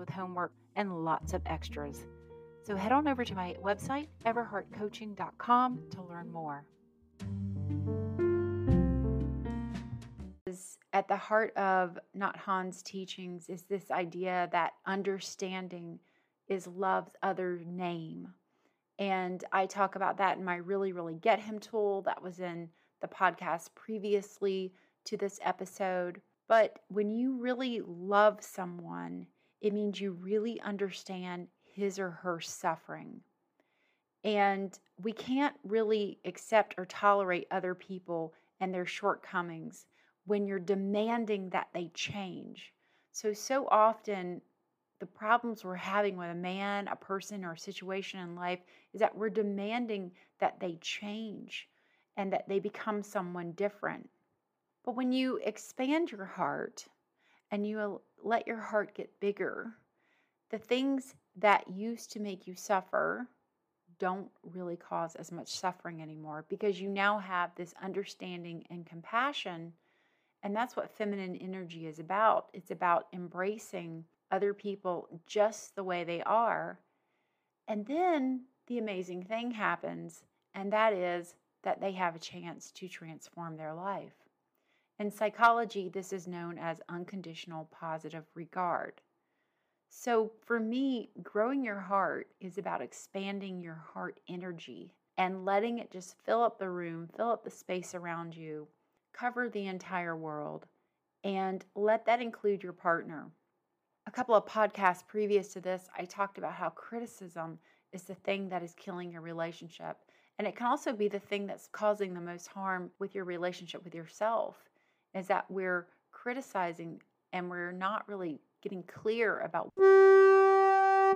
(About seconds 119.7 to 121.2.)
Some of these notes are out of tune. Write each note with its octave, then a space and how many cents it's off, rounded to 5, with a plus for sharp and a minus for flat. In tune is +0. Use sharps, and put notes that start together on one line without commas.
G4 -25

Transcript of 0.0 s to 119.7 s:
with homework and lots of extras. So head on over to my website, everheartcoaching.com, to learn more. At the heart of Nhat Hanh's teachings is this idea that understanding is love's other name. And I talk about that in my Really, Really Get Him tool that was in the podcast previously to this episode. But when you really love someone, it means you really understand his or her suffering. And we can't really accept or tolerate other people and their shortcomings when you're demanding that they change. So, so often, the problems we're having with a man, a person, or a situation in life is that we're demanding that they change and that they become someone different. But when you expand your heart and you let your heart get bigger, the things that used to make you suffer don't really cause as much suffering anymore because you now have this understanding and compassion. And that's what feminine energy is about. It's about embracing other people just the way they are. And then the amazing thing happens, and that is that they have a chance to transform their life. In psychology, this is known as unconditional positive regard. So, for me, growing your heart is about expanding your heart energy and letting it just fill up the room, fill up the space around you, cover the entire world, and let that include your partner a couple of podcasts previous to this, I talked about how criticism is the thing that is killing your relationship. And it can also be the thing that's causing the most harm with your relationship with yourself, is that we're criticizing and we're not really getting clear about